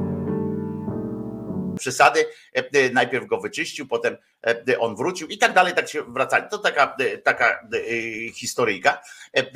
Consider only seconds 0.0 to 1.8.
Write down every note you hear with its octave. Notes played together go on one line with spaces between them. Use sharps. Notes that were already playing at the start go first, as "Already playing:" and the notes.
Already playing: F#1 F#2 D3 G3 A#3 A4
G2 D#3 A3
C2 A#2 A3 D#4
G1 F#2 F#3 A3